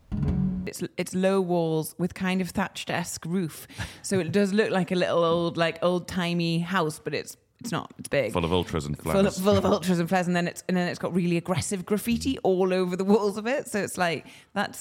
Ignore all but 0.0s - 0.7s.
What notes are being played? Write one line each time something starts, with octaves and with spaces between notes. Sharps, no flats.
G#3
D3
E2
F#3